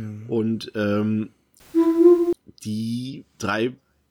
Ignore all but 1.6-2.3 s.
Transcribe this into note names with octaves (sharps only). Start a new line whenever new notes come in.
E4
F4